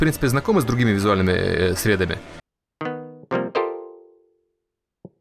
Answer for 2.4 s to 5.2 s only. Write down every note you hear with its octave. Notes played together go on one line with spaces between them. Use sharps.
D#3 B3
C3 F3 G3 A#3
F4 G4 A4 A#4 C5 D#5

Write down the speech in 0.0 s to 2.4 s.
принципе, знакомы с другими визуальными э, средами?